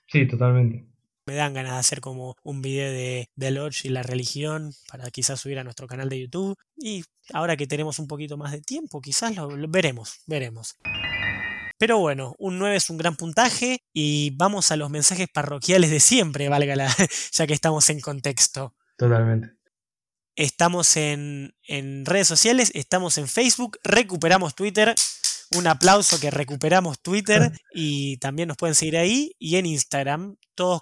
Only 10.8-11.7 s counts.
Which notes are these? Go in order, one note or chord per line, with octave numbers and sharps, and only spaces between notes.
D#7
F7
B6
D7
A#6